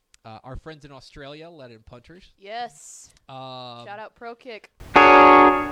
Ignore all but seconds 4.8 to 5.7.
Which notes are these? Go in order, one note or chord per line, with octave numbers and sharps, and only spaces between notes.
D4 F#4 G#4 A#4 C#5